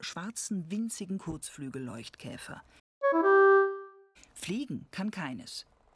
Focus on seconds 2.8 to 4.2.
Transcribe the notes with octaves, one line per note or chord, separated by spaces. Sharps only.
C#5
E4
G4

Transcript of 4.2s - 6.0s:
Fliegen kann keines.